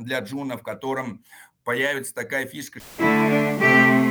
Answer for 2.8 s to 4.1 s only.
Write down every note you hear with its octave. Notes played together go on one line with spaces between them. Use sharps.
D3 A3 E4
D4
C3 A3 G4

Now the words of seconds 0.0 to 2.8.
для Juno, в котором появится такая фишка,